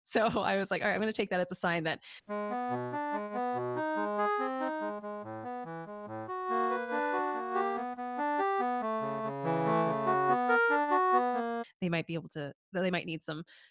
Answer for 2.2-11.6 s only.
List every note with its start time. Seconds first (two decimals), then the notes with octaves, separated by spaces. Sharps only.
2.29 G#3
2.50 B3
2.70 B2
2.92 D4
3.13 G#3
3.34 B3
3.54 B2
3.76 D#4
3.96 G#3
4.18 G#4
4.39 C4
4.60 D#4
4.81 G#3
5.02 G#3
5.24 A2
5.44 B3
5.65 E3
5.86 G#3
6.07 A2
6.28 F#4
6.50 A#3
6.70 B4
6.91 D4
7.13 F#4
7.34 A#3
7.54 G4
7.76 B3
7.97 B3
8.18 D4
8.39 G4
8.59 B3
8.81 A3
9.01 C#3
9.23 C#3
9.44 E3
9.65 A3
9.85 C#3
10.06 F#4
10.28 B3
10.49 A#4
10.70 D4
10.91 F#4
11.13 B3
11.34 A#3